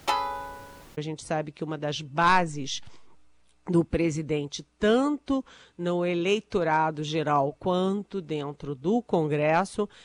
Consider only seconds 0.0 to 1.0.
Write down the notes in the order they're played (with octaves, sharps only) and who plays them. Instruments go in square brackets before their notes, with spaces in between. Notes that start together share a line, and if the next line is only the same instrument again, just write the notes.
[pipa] C#4 G#4 A4 B4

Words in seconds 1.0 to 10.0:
A gente sabe que uma das bases do presidente, tanto no eleitorado geral quanto dentro do Congresso,